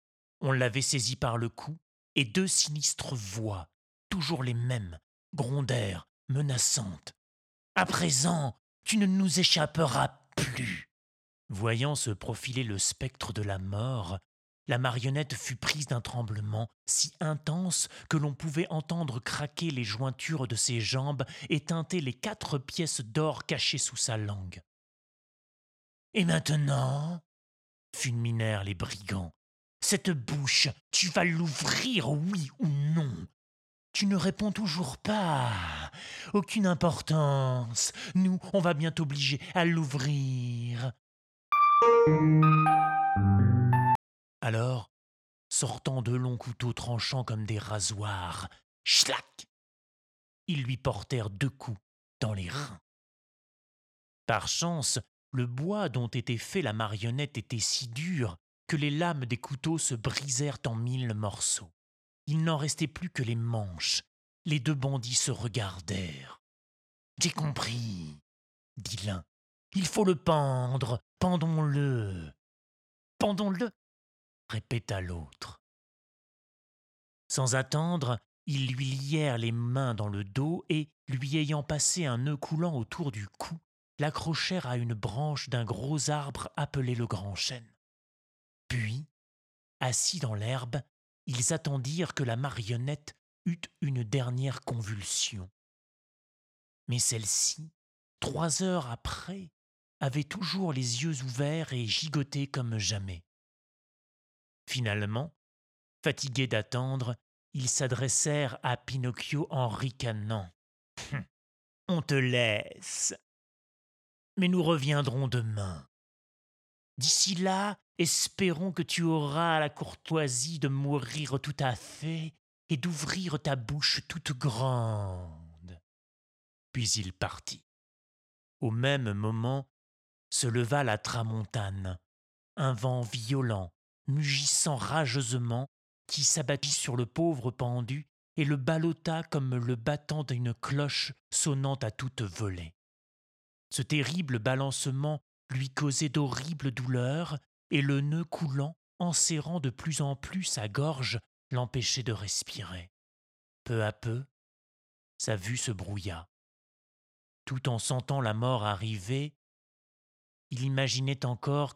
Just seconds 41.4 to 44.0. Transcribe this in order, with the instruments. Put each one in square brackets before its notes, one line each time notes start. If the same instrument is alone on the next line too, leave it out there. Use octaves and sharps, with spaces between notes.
[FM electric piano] D6
A#4
D#3
D#6
G5
G2
B2
A5